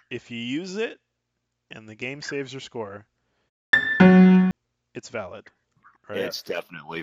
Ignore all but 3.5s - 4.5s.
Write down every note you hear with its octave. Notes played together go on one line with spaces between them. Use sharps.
A6
F#3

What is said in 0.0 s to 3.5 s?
if you use it and the game saves your score,